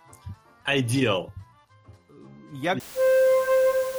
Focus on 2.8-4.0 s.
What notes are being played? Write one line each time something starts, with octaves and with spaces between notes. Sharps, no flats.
C5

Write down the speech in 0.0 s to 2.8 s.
идеал. Я Идеально.